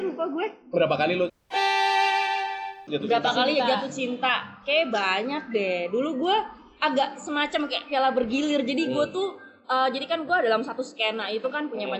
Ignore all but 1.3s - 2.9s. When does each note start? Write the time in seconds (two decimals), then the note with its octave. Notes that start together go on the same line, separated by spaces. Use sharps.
1.52 G4 G5 A5